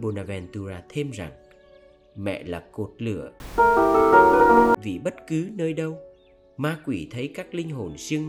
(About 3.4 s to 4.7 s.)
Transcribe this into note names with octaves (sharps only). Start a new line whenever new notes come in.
A3 A#4
E4 G4
C4 A4
F#3 A#4
D4 B4
A#4
A#3
A#4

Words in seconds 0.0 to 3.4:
bonaventura thêm rằng, mẹ là cột lửa